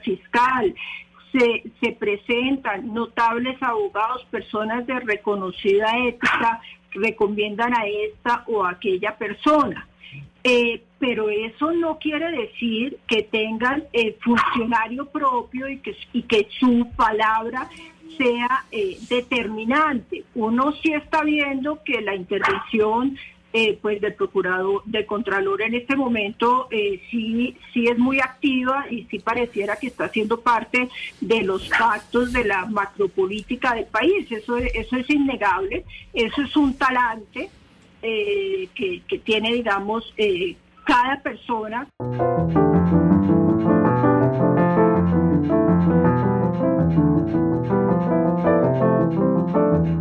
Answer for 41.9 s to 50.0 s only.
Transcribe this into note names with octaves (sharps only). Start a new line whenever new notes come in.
B2
B3 F4 C5
E2
D3 A3 D4 G4
F2
E3 B3 D4
G2
E3 A3
A2
F3 A3 D4
B2
B3 D4 G4
C3
F3 A3 D4
F3
A3 E4 A4
F2
E3 B3
D3
A3 E4
F2
E3 B3
B2
G3 B3
F3
C4 E4
E2
D3 A3
A2
E3 B3
B2
G3 B3
F3
B3 E4
F3
B3 E4 A4 D5
C3
F3 A3 C4
E3
G3 C4
F3
A3 D4 A4 D5
E2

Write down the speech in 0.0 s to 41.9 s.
fiscal, se, se presentan notables abogados, personas de reconocida ética, recomiendan a esta o a aquella persona. Eh, pero eso no quiere decir que tengan el funcionario propio y que, y que su palabra sea eh, determinante. Uno sí está viendo que la intervención eh, pues del procurador, del contralor en este momento eh, sí, sí es muy activa y sí pareciera que está siendo parte de los pactos de la macropolítica del país. Eso, eso es innegable, eso es un talante que, que, tiene, digamos, cada persona,